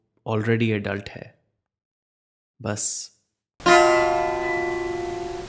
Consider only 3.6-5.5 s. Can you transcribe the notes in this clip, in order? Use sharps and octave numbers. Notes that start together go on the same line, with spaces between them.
B2 F4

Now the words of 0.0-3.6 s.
ऑलरेडी एडल्ट है। बस,